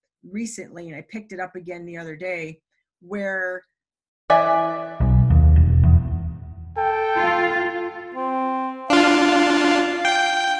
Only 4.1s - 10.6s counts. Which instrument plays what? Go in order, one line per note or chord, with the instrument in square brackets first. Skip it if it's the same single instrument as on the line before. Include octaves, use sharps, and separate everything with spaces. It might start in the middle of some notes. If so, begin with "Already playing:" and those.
[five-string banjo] E3 D5 E5 G#5
[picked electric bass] B1
D#2
E1
E2
[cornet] A4 [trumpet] G5
[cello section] F4
[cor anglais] C4
[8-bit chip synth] D4 F4 [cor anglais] F5
[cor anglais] F5
[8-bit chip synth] G5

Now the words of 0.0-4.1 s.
recently and i picked it up again the other day where